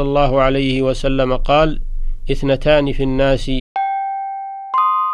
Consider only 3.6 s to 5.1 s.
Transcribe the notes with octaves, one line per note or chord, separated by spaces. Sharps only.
G5
C6 D#6